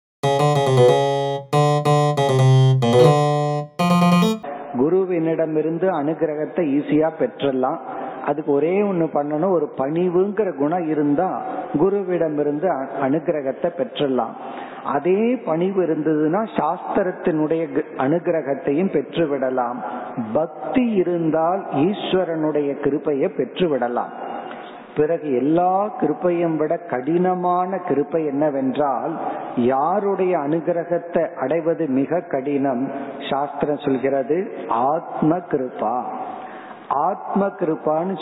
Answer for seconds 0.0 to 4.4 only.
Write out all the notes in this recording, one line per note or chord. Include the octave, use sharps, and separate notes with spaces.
C#3
D3
C#3
C3
B2
C#3
D3
D3
C#3
C3
C3
A#2
B2
D#3
D3
F3
F3
F3
F3
A3